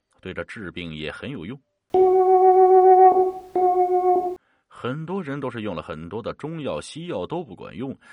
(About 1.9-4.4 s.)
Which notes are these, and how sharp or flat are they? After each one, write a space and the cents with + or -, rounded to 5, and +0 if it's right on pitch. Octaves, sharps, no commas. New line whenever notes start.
F#4 +10
F#4 -30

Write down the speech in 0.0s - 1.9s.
对这治病也很有用。